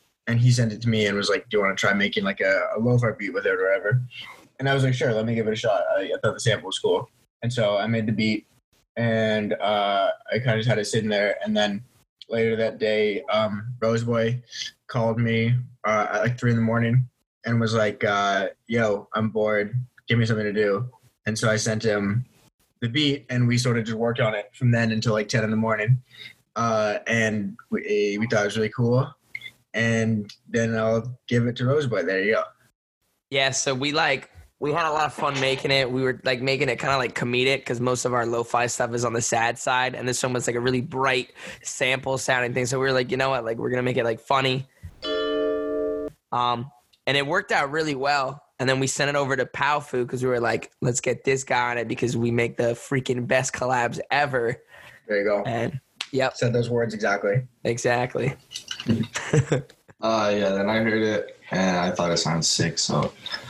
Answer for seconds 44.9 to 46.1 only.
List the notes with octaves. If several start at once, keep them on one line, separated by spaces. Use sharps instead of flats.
D4 F4 A4 C5 D#5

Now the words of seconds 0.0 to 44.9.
and he sent it to me and was like, Do you want to try making like a, a lo-fi beat with it or whatever? And I was like, Sure, let me give it a shot. I, I thought the sample was cool. And so I made the beat and uh, I kind of just had it sitting there. And then later that day, um, Rxseboy called me uh, at like three in the morning and was like, uh, "Yo, I'm bored. Give me something to do." And so I sent him the beat, and we sort of just worked on it from then until like ten in the morning. Uh, and we, we thought it was really cool. And then I'll give it to Rxseboy. There you go. Yeah, so we like we had a lot of fun making it. We were like making it kind of like comedic because most of our lo-fi stuff is on the sad side, and this one was like a really bright sample sounding thing. So we were like, you know what, like we're gonna make it like funny,